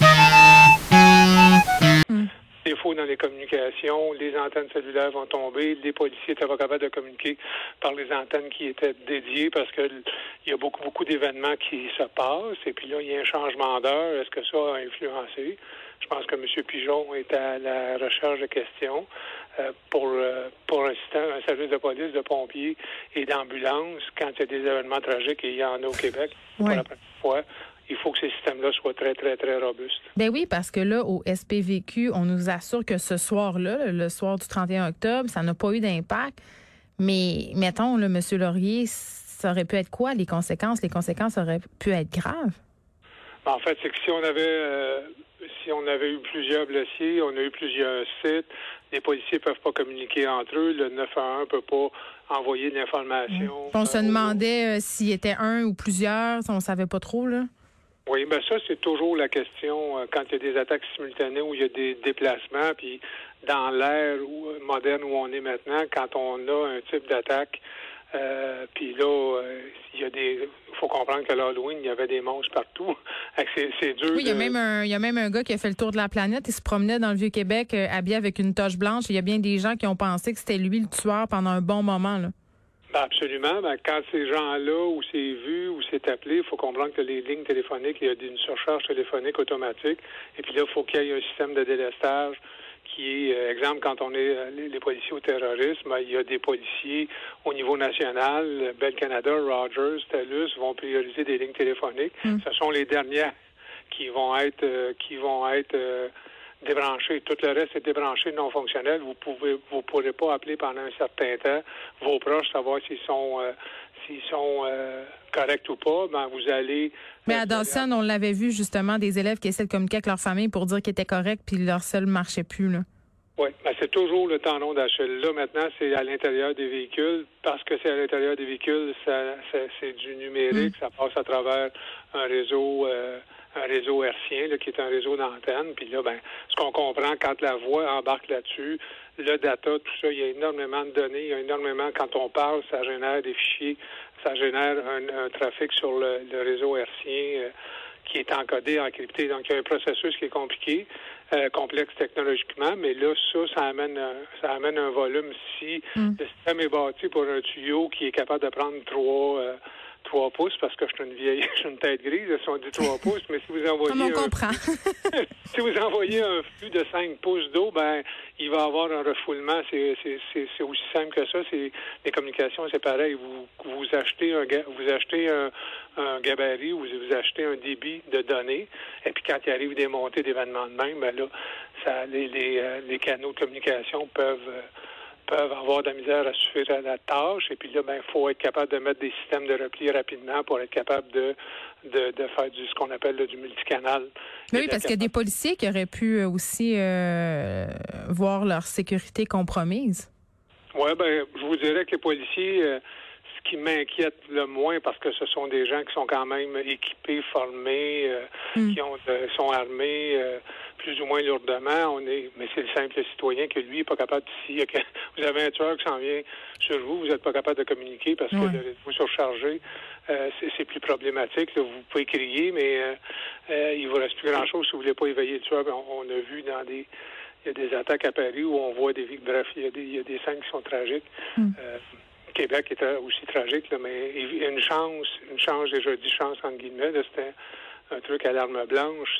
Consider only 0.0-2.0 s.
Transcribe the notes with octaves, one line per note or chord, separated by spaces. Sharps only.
D#3 D#5
A5
A5
F#3 G#5
A5
G#5
F#5
D#3 E5